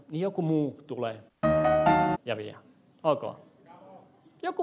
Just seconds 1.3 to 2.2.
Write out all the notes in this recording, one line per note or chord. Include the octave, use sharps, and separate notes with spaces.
D#2 D#5
D#5 F#5
D#3 F#3 F5 A5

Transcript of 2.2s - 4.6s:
ja vie. Ok. Joku